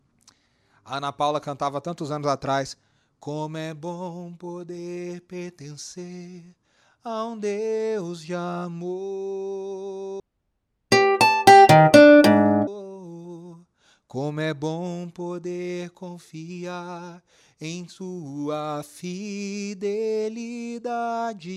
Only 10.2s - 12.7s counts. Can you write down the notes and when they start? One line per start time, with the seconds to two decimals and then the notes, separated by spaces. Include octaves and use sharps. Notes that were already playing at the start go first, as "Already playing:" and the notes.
10.92 G4
11.21 A5
11.47 G4
11.69 D#3
11.94 D4
12.24 G#2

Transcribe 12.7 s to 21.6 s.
Como é bom poder confiar em Sua fidelidade.